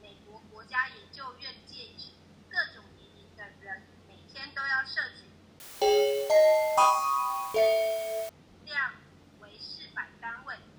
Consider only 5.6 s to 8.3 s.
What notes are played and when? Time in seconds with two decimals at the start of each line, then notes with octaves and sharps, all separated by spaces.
5.82 G#4 C#5 G5
6.30 D#5 A5 C7
6.77 G5 B5 C#6 D#6 D#7
7.54 A4 E5 C#7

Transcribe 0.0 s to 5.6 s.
国家研究院建议各种年龄的人每天都要摄取